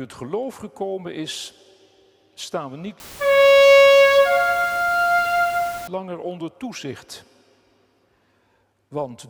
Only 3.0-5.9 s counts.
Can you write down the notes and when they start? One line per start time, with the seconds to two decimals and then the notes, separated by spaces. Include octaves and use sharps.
3.22 C#5
4.28 F5